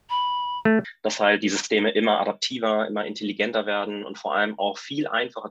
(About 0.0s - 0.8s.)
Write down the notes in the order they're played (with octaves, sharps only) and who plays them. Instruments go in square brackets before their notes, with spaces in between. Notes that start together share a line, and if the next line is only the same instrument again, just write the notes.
[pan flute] B5
[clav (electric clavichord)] A3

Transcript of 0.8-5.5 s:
dass halt die Systeme immer adaptiver, immer intelligenter werden und vor allem auch viel einfacher